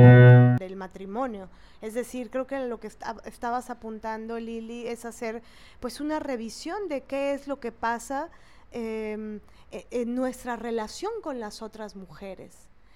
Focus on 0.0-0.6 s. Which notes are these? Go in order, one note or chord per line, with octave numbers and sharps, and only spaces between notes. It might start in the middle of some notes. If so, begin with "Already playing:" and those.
Already playing: B2